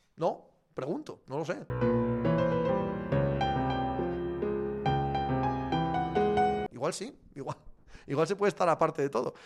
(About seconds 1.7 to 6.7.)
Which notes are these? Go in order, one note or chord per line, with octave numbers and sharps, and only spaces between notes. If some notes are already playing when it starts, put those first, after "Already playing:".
Already playing: B1 B4
A#2 B4
E3 C#5
C5
B4
G3 C5
C#2 C#5
G5
C3
G5
F3
G#3
C#2 G5
G5
C3
G#5
E3 G5
F#5
G#3 F#5
F#5